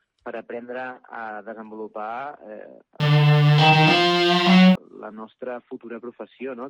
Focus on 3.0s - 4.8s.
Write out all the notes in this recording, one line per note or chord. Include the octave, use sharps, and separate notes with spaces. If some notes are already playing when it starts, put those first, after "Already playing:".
Already playing: D3
D#3
D#3
F3
F#3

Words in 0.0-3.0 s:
per aprendre a desenvolupar eh,